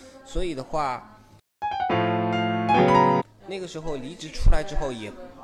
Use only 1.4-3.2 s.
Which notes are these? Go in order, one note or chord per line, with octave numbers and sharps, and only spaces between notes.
G#5
G5
F#5
A2 F3 A3 F5
F5
G#5
C#3 F#3 B3 G5
B5
A#5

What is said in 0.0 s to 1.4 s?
所以的话，